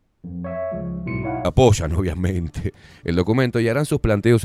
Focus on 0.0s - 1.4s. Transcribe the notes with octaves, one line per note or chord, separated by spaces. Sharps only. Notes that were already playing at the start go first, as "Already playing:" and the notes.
F2
C#5 E5
C#2 F3 G#3
B1 G#2 B2 E4 C6 C#7
D#4 E4 C#5 F5 F#5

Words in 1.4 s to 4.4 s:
apoyan, obviamente, el documento y harán sus planteos